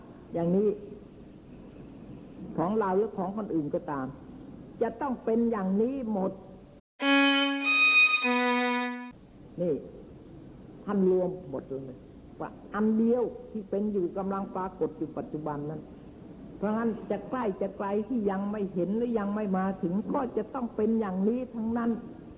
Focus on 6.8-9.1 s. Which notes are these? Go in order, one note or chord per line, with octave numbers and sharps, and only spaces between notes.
C#4
D#6
B3